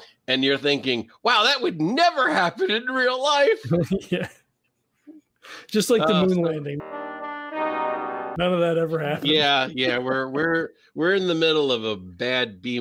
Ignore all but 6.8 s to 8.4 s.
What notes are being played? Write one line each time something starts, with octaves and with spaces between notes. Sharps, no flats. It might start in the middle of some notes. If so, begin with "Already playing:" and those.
Already playing: D#2 D#3 G3
D4
D4
C#2 B2 G3 D#4